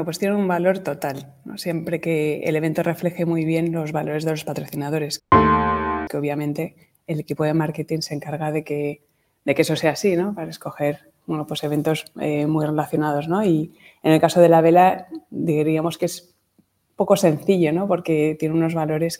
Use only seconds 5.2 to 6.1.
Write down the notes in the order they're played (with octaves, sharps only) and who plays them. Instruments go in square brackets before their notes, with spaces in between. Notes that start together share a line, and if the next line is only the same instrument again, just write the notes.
[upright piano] D#2 A3 [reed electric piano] C6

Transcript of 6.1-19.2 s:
que obviamente el equipo de marketing se encarga de que, de que eso sea así, ¿no? Para escoger bueno, pues eventos eh, muy relacionados, ¿no? Y en el caso de la vela, diríamos que es poco sencillo, ¿no? porque tiene unos valores